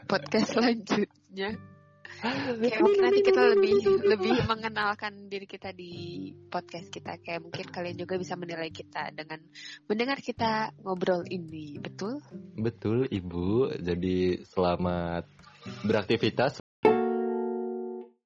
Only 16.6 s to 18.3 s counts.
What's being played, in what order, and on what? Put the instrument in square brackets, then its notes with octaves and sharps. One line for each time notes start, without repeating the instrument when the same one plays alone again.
[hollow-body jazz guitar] A#3 F#4 A4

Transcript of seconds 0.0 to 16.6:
podcast selanjutnya. Kayak mungkin nanti kita lebih lebih mengenalkan diri kita di podcast kita. Kayak mungkin kalian juga bisa menilai kita dengan mendengar kita ngobrol ini, betul? Betul, Ibu. Jadi selamat beraktivitas,